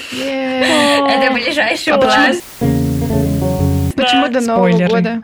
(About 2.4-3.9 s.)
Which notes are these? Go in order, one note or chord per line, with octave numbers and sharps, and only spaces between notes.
E2 C#3 A#3
A#3
E2 C#3 A3
G#3
F#3
F2 C#3